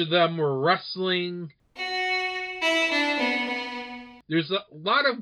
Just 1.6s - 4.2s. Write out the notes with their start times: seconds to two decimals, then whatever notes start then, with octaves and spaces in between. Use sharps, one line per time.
1.76 F#4
2.61 E4
2.91 D4
3.19 B3
3.47 B3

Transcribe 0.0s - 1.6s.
of them were wrestling.